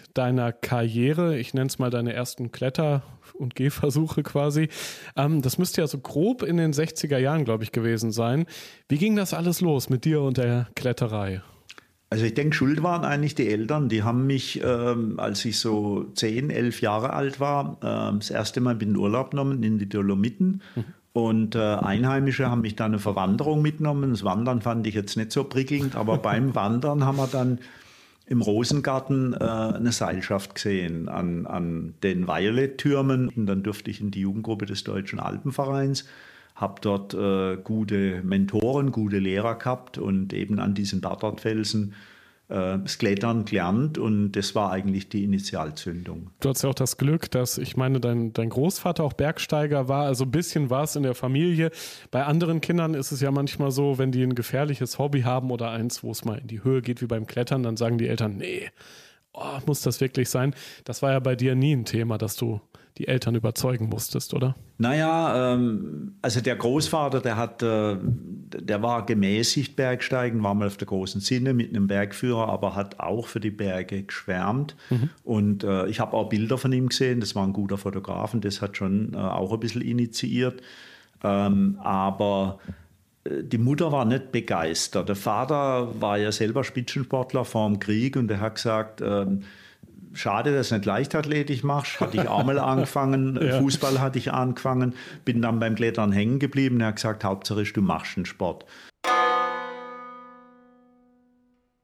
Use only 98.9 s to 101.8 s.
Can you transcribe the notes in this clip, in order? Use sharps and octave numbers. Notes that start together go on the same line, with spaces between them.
F3 B3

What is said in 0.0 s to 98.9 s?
deiner Karriere. Ich nenne es mal deine ersten Kletter- und Gehversuche quasi. Ähm, das müsste ja so grob in den 60er Jahren, glaube ich, gewesen sein. Wie ging das alles los mit dir und der Kletterei? Also ich denke, schuld waren eigentlich die Eltern. Die haben mich, ähm, als ich so 10, 11 Jahre alt war, äh, das erste Mal in den Urlaub genommen in die Dolomiten. Mhm. Und äh, Einheimische haben mich dann eine Verwanderung mitgenommen. Das Wandern fand ich jetzt nicht so prickelnd, aber beim Wandern haben wir dann im Rosengarten äh, eine Seilschaft gesehen an, an den Violet-Türmen. Und dann durfte ich in die Jugendgruppe des Deutschen Alpenvereins, habe dort äh, gute Mentoren, gute Lehrer gehabt und eben an diesen Bartardfelsen äh, das Klettern gelernt und das war eigentlich die Initialzündung. Du hast ja auch das Glück, dass ich meine, dein, dein Großvater auch Bergsteiger war, also ein bisschen war es in der Familie. Bei anderen Kindern ist es ja manchmal so, wenn die ein gefährliches Hobby haben oder eins, wo es mal in die Höhe geht wie beim Klettern, dann sagen die Eltern, nee, oh, muss das wirklich sein? Das war ja bei dir nie ein Thema, dass du die Eltern überzeugen musstest, oder? Naja, ähm, also der Großvater, der hat, äh, der war gemäßigt Bergsteigen, war mal auf der großen Sinne mit einem Bergführer, aber hat auch für die Berge geschwärmt. Mhm. Und äh, ich habe auch Bilder von ihm gesehen, das war ein guter Fotograf und das hat schon äh, auch ein bisschen initiiert. Ähm, aber die Mutter war nicht begeistert. Der Vater war ja selber Spitzensportler vor dem Krieg und er hat gesagt, ähm, schade, dass du nicht Leichtathletik machst. Hatte ich auch mal angefangen. ja. Fußball hatte ich angefangen. Bin dann beim Klettern hängen geblieben. Er hat gesagt, Hauptsache du machst einen Sport.